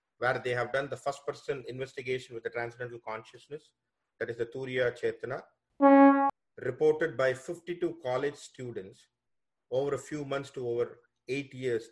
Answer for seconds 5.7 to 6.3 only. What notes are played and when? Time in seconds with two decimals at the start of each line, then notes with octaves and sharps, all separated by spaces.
5.82 C#4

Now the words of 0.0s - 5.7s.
where they have done the first person investigation with the transcendental consciousness, that is the Turiya Chetana,